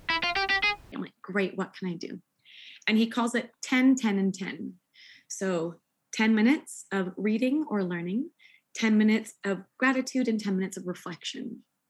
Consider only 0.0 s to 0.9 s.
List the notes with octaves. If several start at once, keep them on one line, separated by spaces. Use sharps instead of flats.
E4
F4
G4
G4
G#4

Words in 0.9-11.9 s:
I'm like, great, what can I do? And he calls it 10, 10, and 10. So 10 minutes of reading or learning, 10 minutes of gratitude, and 10 minutes of reflection.